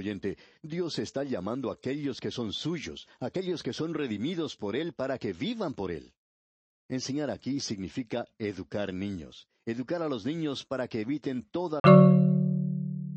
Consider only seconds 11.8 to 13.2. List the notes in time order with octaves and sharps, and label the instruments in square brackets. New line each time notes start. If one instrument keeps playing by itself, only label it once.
[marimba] D3 F#3 F#4 D5 C#6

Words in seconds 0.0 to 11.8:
oyente, Dios está llamando a aquellos que son suyos, aquellos que son redimidos por Él para que vivan por Él. Enseñar aquí significa educar niños, educar a los niños para que eviten toda